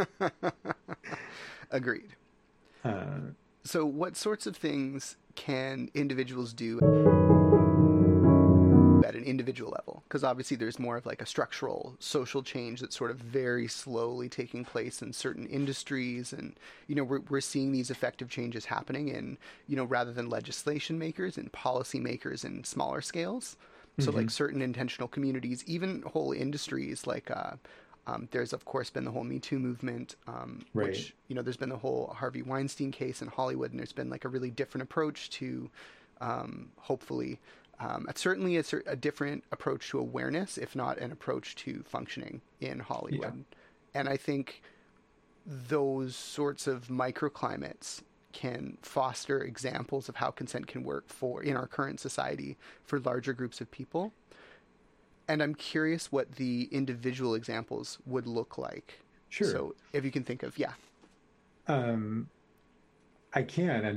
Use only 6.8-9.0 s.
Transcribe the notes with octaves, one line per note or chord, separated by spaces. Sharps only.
D#3 A4 C#5
F#2 G#4 B4
D#3 E4 G#4
F#2 E4 G#4
D#3
F#2
D#3 C#4 E4
F#2
D#3 B3